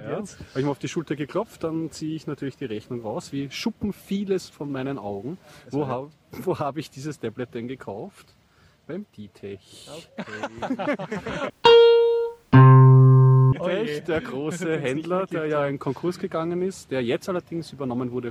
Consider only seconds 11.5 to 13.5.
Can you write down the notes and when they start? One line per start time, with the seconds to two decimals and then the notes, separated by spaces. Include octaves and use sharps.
11.65 A#4
12.54 C3